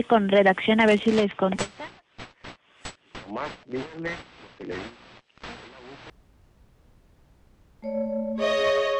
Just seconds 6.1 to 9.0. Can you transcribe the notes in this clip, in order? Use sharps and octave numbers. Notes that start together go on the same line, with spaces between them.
A3 C#5 D5
G#4 C#5 D#5 E5